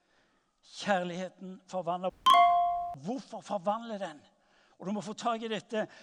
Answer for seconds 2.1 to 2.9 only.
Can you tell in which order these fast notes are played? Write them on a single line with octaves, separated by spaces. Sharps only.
C6 C#6 F5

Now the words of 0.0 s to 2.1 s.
Kjærligheten forvandler.